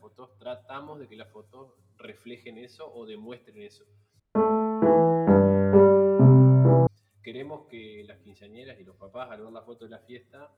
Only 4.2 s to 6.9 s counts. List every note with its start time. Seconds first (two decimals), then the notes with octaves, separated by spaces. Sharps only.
4.35 A3
4.82 E3
5.27 G2
5.73 G3
6.19 C3
6.65 E3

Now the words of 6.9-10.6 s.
Queremos que las quinceañeras y los papás al ver la foto de la fiesta